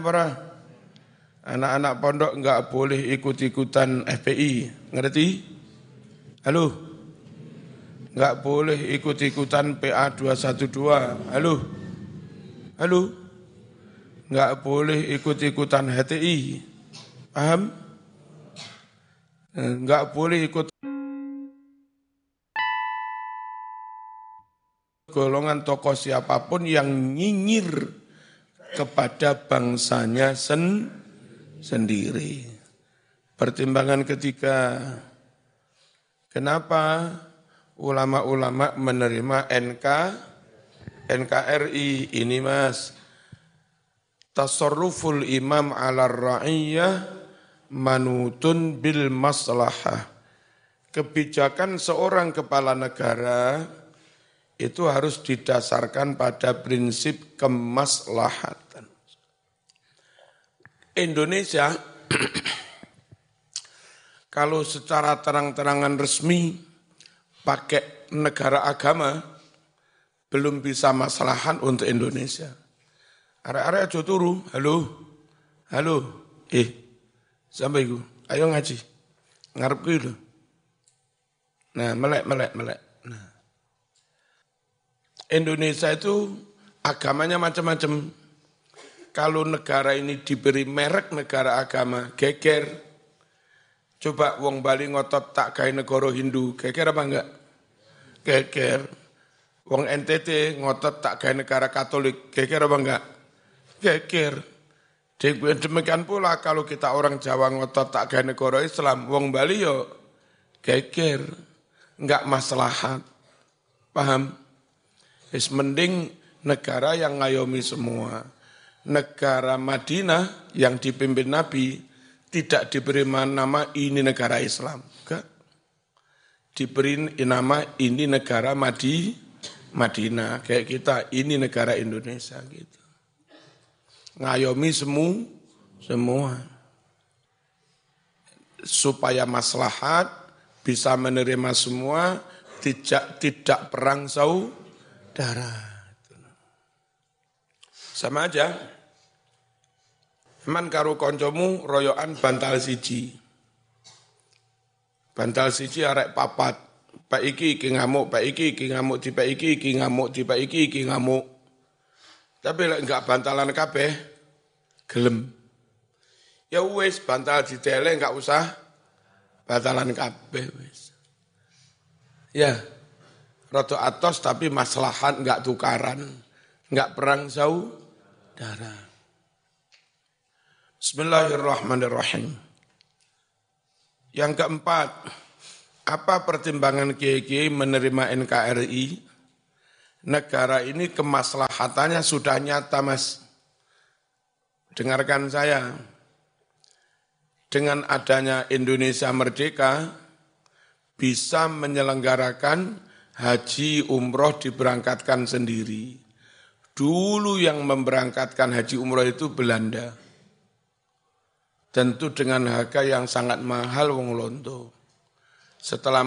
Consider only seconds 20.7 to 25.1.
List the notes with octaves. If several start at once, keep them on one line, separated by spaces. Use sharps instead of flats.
C#4 C5
A5 B5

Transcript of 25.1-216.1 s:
golongan tokoh siapa pun yang nyinyir kepada bangsanya sen sendiri. Pertimbangan ketiga, kenapa ulama-ulama menerima NK, NKRI ini mas, tasarruful imam ala ra'iyah manutun bil maslahah kebijakan seorang kepala negara itu harus didasarkan pada prinsip kemaslahatan. Indonesia kalau secara terang-terangan resmi pakai negara agama belum bisa maslahan untuk Indonesia. Area-area aja turu, halo, halo, eh, sampai gue, ayo ngaji, ngarep gue Nah, melek, melek, melek. Nah. Indonesia itu agamanya macam-macam. Kalau negara ini diberi merek negara agama, geger. Coba wong Bali ngotot tak kayak negara Hindu, geger apa enggak? Geger. Wong NTT ngotot tak kayak negara Katolik, geger apa enggak? Geger. Demikian pula kalau kita orang Jawa ngotot tak kayak negara Islam, wong Bali yo geger enggak maslahat. Paham? Is mending negara yang ngayomi semua. Negara Madinah yang dipimpin Nabi tidak diberi nama ini negara Islam. Enggak. Diberi nama ini negara Madi, Madinah. Kayak kita ini negara Indonesia gitu. Ngayomi semua, semua. Supaya maslahat bisa menerima semua, tidak tidak perang darah. Sama aja. Man karo koncomu royoan bantal siji. Bantal siji arek papat. Pak iki iki ngamuk, pak iki iki ngamuk, di pak iki iki ngamuk, di pak iki iki ngamuk. Tapi lek enggak bantalan kabeh gelem. Ya wis bantal ditele enggak usah bantalan kabeh wis. Ya. Roto atos tapi maslahat enggak tukaran, enggak perang jauh darah. Bismillahirrahmanirrahim. Yang keempat, apa pertimbangan kiai menerima NKRI? Negara ini kemaslahatannya sudah nyata, Mas. Dengarkan saya. Dengan adanya Indonesia merdeka, bisa menyelenggarakan haji umroh diberangkatkan sendiri Dulu yang memberangkatkan haji umroh itu Belanda. Tentu dengan harga yang sangat mahal wong lonto. Setelah